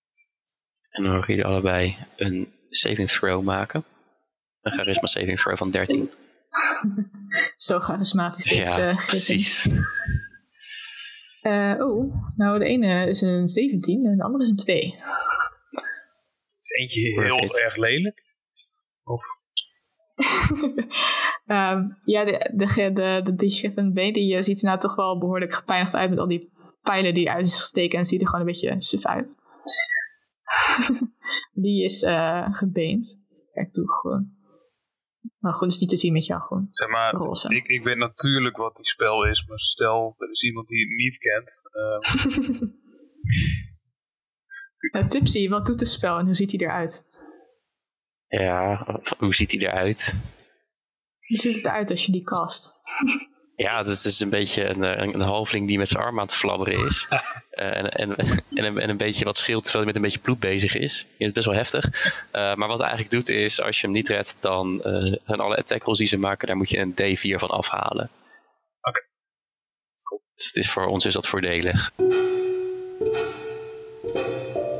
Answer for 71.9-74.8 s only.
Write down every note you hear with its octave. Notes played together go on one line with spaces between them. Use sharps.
F#4
A4
A#4
C5
A#4
D5